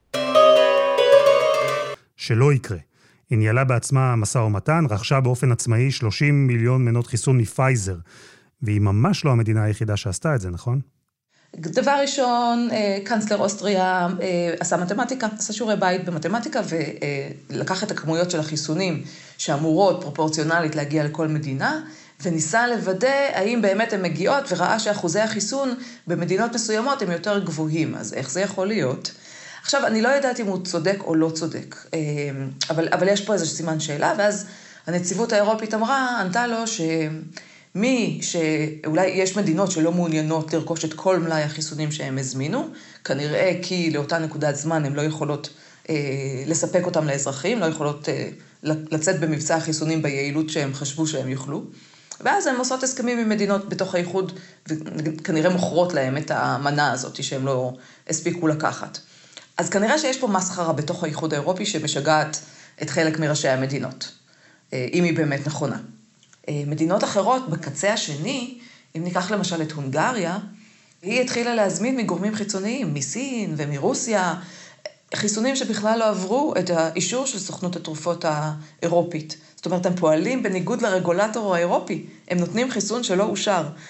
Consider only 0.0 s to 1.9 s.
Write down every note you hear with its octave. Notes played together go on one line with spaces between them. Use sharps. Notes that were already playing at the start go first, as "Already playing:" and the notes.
C4 D5 E5
G3 C#5 D#5
C4 B4 C#5
G3
C#3 B4 C#5
C5 D5
A#3
C#5 D#5
A#3 C#5 D#5
C5 D5
C#3
D5 E5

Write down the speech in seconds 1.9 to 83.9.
שלא יקרה. היא ניהלה בעצמה משא ומתן, רכשה באופן עצמאי 30 מיליון מנות חיסון מפייזר, והיא ממש לא המדינה היחידה שעשתה את זה, נכון? דבר ראשון, אה, קאנצלר אוסטריה אה, עשה מתמטיקה, עשה שיעורי בית במתמטיקה ולקח את הכמויות של החיסונים שאמורות פרופורציונלית להגיע לכל מדינה, וניסה לוודא האם באמת הן מגיעות, וראה שאחוזי החיסון במדינות מסוימות הם יותר גבוהים, אז איך זה יכול להיות? עכשיו, אני לא יודעת אם הוא צודק או לא צודק, אה, אבל, אבל יש פה איזה סימן שאלה, ואז הנציבות האירופית אמרה, ענתה לו שמי שאולי יש מדינות שלא מעוניינות לרכוש את כל מלאי החיסונים שהם הזמינו, כנראה כי לאותה נקודת זמן הן לא יכולות אה, לספק אותם לאזרחים, לא יכולות אה, לצאת במבצע החיסונים ביעילות שהם חשבו שהם יוכלו. ואז הן עושות הסכמים עם מדינות בתוך האיחוד, וכנראה מוכרות להם את המנה הזאת שהם לא הספיקו לקחת. אז כנראה שיש פה מסחרה בתוך האיחוד האירופי שמשגעת את חלק מראשי המדינות, אה, אם היא באמת נכונה. אה, מדינות אחרות, בקצה השני, אם ניקח למשל את הונגריה, היא התחילה להזמין מגורמים חיצוניים, מסין ומרוסיה, חיסונים שבכלל לא עברו את האישור של סוכנות התרופות האירופית. זאת אומרת, הם פועלים בניגוד לרגולטור האירופי, הם נותנים חיסון שלא אושר,